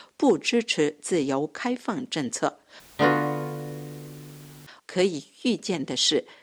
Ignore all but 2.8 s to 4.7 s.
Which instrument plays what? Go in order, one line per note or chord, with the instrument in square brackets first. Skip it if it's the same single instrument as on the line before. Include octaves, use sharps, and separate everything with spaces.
[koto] D3 B3 F4 F#4